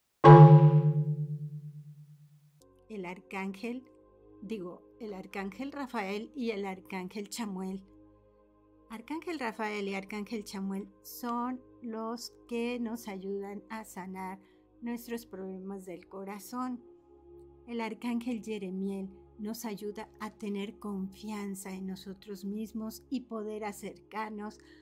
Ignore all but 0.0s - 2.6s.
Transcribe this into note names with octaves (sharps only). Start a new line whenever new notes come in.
D3 D#3 F4 A4 G#5 B5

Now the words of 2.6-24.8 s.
el arcángel, digo, el arcángel Rafael y el arcángel Chamuel. Arcángel Rafael y Arcángel Chamuel son los que nos ayudan a sanar nuestros problemas del corazón. El Arcángel Jeremiel nos ayuda a tener confianza en nosotros mismos y poder acercarnos